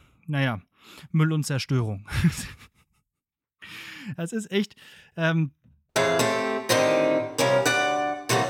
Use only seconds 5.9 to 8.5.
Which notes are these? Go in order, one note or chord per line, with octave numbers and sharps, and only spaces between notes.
F2 A2 E3 G#4 E5 F5
A3 C4 G4
A2 D3 D#3 C4 D#4 G4
C3 F3 G3 C#4 A#4
D2 D5 F#5
C3 E3 F#3 A3 A#3